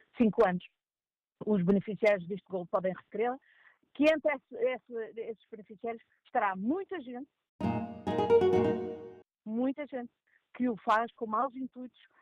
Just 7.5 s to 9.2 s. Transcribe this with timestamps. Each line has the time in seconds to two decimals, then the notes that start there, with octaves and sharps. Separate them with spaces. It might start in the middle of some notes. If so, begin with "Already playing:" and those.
7.60 A#2 G#3 D#4
8.07 A#2 G#3 D#4 G#4
8.18 G#4
8.30 A#4
8.41 F#4
8.53 A#2 G#3 D#4 F#4
8.64 D#4